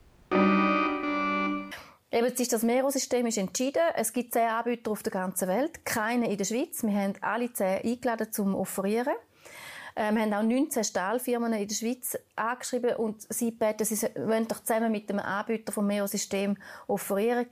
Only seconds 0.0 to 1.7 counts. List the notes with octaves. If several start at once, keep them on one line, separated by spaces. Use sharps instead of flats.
F#3 G3 D4 D#4
D4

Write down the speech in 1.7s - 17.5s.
Eben, jetzt ist das Mero-System entschieden. Es gibt zehn Anbieter auf der ganzen Welt, keine in der Schweiz. Wir haben alle zehn eingeladen zum Offerieren. Wir haben auch 19 Stahlfirmen in der Schweiz angeschrieben und sie beten, sie wollen doch zusammen mit dem Anbieter vom Mero-System offerieren.